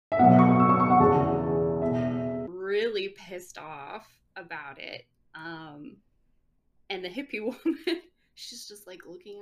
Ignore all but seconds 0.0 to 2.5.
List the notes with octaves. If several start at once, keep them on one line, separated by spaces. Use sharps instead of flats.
E5
B2 F#3 B3 F#5
C#6
E6
C#6
C#6
F#5
E2 C#3 E3 A5
B2 E5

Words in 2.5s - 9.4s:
really pissed off about it. Um, and the hippie woman, she's just like looking